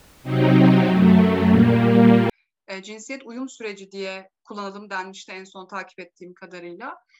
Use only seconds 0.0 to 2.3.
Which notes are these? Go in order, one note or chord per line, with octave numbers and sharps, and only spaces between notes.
C3 F#3 C4 D#4
F#2 F#3 A3
A#2 G3 A#3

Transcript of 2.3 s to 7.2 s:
E, cinsiyet uyum süreci diye kullanalım denmişti en son takip ettiğim kadarıyla.